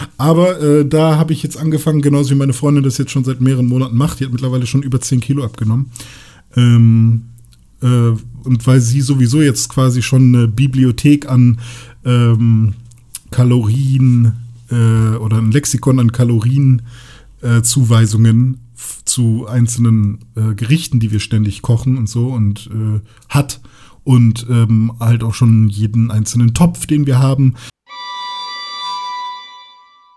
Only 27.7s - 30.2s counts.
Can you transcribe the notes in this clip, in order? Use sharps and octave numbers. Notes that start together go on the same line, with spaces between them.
B5 D6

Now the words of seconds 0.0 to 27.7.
Aber äh, da habe ich jetzt angefangen, genauso wie meine Freundin das jetzt schon seit mehreren Monaten macht. Die hat mittlerweile schon über 10 Kilo abgenommen. Ähm, äh, und weil sie sowieso jetzt quasi schon eine Bibliothek an ähm, Kalorien äh, oder ein Lexikon an Kalorien äh, zu einzelnen äh, Gerichten, die wir ständig kochen und so und hat und ähm, halt auch schon jeden einzelnen Topf, den wir haben,